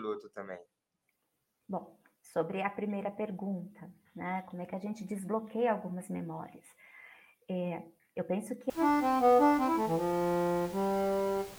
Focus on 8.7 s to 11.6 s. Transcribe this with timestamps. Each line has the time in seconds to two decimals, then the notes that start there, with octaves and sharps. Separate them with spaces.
8.77 E4
8.82 D4
9.01 C4
9.21 B3
9.40 D4
9.59 C4
9.68 E4
9.77 A3
9.87 E3
9.97 F3
10.73 G3